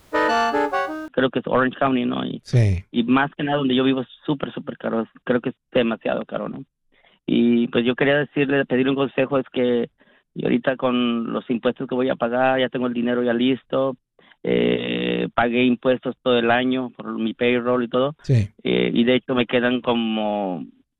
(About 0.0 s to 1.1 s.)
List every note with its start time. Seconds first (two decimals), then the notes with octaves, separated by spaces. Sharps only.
0.14 D#4 A4 B4 D5 D#5
0.28 A#3 A5 F#6
0.53 D4 G#4 A4
0.72 G4 C#5 F#5
0.88 D#4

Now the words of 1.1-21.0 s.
Creo que es Orange County, ¿no? Y, Sí. y más que nada donde yo vivo es súper, súper caro. Creo que es demasiado caro, ¿no? Y pues yo quería decirle, pedirle un consejo, es que yo ahorita con los impuestos que voy a pagar, ya tengo el dinero ya listo, eh, pagué impuestos todo el año por mi payroll y todo, Sí. eh, y de hecho me quedan como